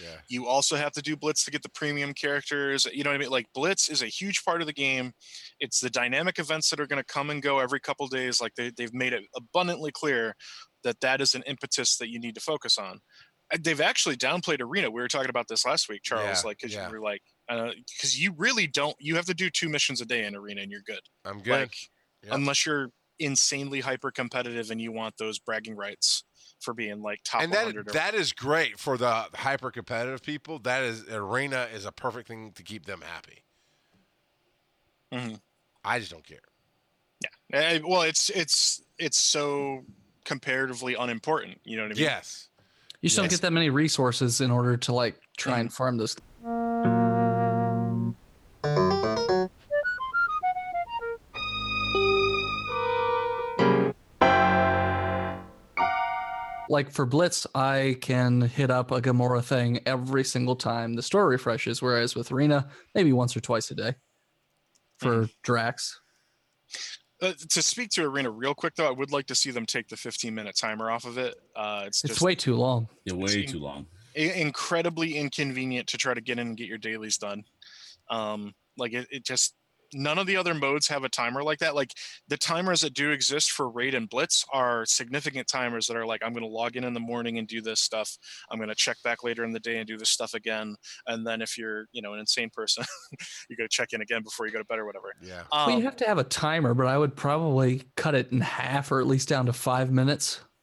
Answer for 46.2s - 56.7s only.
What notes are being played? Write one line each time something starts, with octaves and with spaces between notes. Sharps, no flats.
A#3
A#2 F#3
D3
F#2
G4
A2
A#4
F#3
D5
F#6
C6
F6
D#6
F#5
F#5
F5
A#5
A#4
G#1 D#6
G4
A#4 B4 D6
C3 F#3 G3 A#3 C#4 G#4 B5
F#1 F#2 C5 E5 G5 F#7
F5 F#5 A#5 D6 C#7